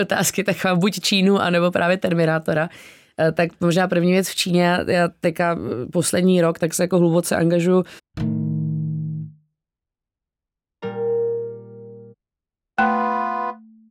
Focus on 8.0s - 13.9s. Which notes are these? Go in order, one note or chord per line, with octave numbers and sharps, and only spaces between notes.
A2 D#3
A#2 G3 A#4 A#5
A3 B3 F4 B4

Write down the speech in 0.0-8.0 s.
otázky, tak mám buď Čínu, anebo právě Terminátora. Uh, tak možná první věc v Číně, já teďka poslední rok, tak se jako hluboce angažuju